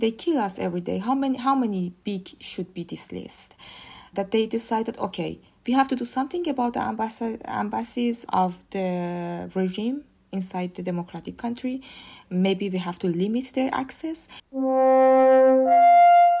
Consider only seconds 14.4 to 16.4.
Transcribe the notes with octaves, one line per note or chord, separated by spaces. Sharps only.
C4
F5